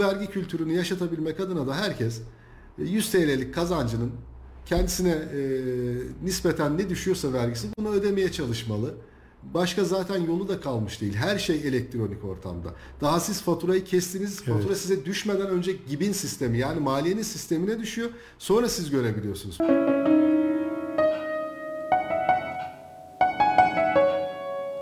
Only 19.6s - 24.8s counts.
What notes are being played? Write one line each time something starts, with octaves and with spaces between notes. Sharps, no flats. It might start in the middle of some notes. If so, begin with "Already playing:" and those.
Already playing: E4
C#4
C#4
D#4
D#5
F#5
E5
F#5
F#5
G#5
F#5
E5
C#5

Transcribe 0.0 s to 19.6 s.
vergi kültürünü yaşatabilmek adına da herkes e, 100 TL'lik kazancının kendisine e, nispeten ne düşüyorsa vergisi bunu ödemeye çalışmalı. Başka zaten yolu da kalmış değil. Her şey elektronik ortamda. Daha siz faturayı kestiniz. Fatura Evet. size düşmeden önce GİB'in sistemi yani maliyenin sistemine düşüyor. Sonra siz görebiliyorsunuz